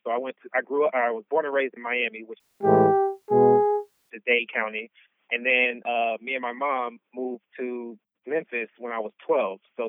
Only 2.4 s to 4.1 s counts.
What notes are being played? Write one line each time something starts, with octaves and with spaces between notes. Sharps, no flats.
A2 E3 G#3 G4
B2 G#3 B3 G#4